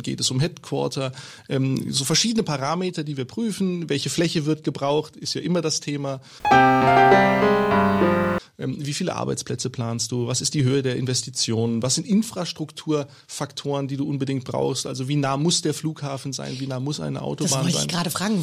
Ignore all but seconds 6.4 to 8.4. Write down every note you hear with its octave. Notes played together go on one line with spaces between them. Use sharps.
G#5
C3 G4 G5
C3
F5
G4 G5
G3
G#3
G2
F3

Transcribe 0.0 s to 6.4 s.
Geht es um Headquarter? Ähm, so verschiedene Parameter, die wir prüfen. Welche Fläche wird gebraucht? Ist ja immer das Thema.